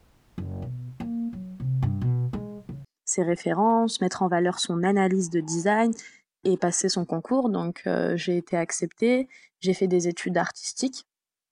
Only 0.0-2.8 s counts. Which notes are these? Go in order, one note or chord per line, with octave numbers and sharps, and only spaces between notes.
F#1
B2
A#3
F#3
C3
G2
B2
G#3
C#3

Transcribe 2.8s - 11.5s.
ses références, mettre en valeur son analyse de design et passer son concours. Donc, euh, j'ai été acceptée. J'ai fait des études artistiques.